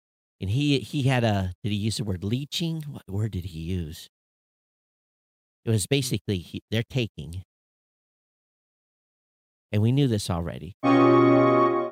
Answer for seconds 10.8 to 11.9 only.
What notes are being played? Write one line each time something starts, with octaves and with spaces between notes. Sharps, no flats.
B2 C#4 F4 G4 D#5 C#6